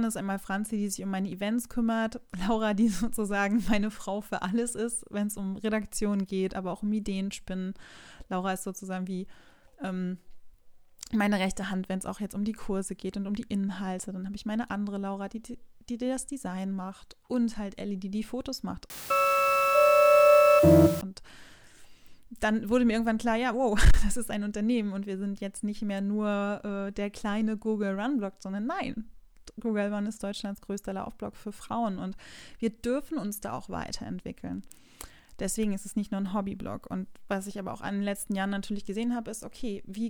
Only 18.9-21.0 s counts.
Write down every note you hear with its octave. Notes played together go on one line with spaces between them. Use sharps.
C#5 E6
D5
F2 D#3 E4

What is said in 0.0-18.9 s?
Das ist einmal Franzi, die sich um meine Events kümmert, Laura, die sozusagen meine Frau für alles ist, wenn es um Redaktion geht, aber auch um Ideenspinnen. Laura ist sozusagen wie ähm, meine rechte Hand, wenn es auch jetzt um die Kurse geht und um die Inhalte. Dann habe ich meine andere Laura, die, die, die das Design macht und halt Ellie, die die Fotos macht.